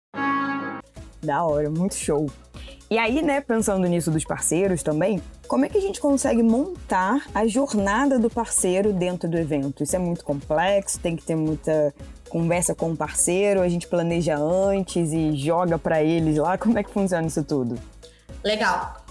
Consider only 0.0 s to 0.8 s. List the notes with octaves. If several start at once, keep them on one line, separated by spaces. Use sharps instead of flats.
G#2 D#3 G3 C4 C#4 D#4
D#3 G3 C4 D#4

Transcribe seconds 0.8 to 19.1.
Da hora, muito show. E aí, né, pensando nisso dos parceiros também, como é que a gente consegue montar a jornada do parceiro dentro do evento? Isso é muito complexo, tem que ter muita conversa com o parceiro, a gente planeja antes e joga para eles lá. Como é que funciona isso tudo? Legal.